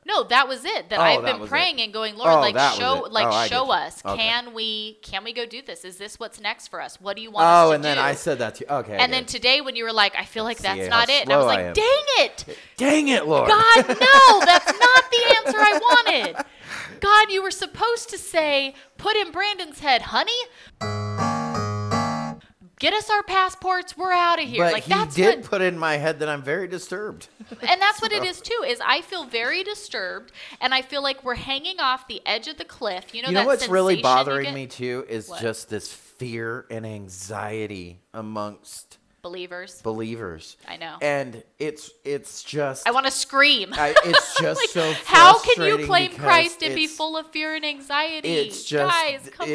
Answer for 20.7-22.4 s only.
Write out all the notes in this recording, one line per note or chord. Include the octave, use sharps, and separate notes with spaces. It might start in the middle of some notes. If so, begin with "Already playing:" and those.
G#2 E5
D#3 A#3 C#4
G#2 D#5
D#3 A#3 C#4 E5